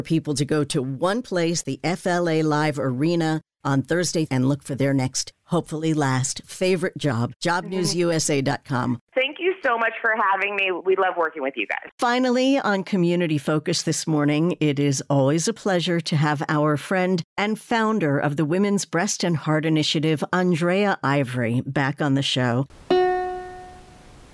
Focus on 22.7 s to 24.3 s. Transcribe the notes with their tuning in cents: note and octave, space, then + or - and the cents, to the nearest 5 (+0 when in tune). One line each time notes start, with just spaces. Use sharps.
F#4 -20